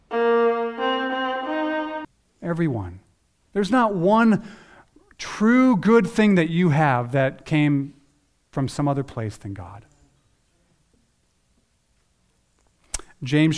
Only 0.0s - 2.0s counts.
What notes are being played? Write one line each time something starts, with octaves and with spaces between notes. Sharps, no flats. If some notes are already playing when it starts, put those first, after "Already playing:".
A#3
C4
C4
D#4